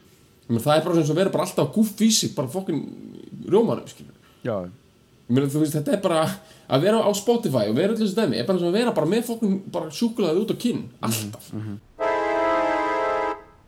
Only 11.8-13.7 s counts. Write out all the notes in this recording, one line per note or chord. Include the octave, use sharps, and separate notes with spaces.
D#4 E4 G#4 A4 C5 E5